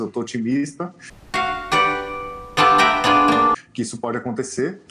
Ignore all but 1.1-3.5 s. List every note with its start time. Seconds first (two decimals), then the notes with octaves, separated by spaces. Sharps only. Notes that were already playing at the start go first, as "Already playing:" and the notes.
1.34 F#4 F5
1.72 G4 B4 D5 F#5
2.57 B3 F4 G4 A4 A5
2.78 B4 E5 G5 A#5 B5
3.04 B3 D4 F4 G#4
3.28 A#3 D4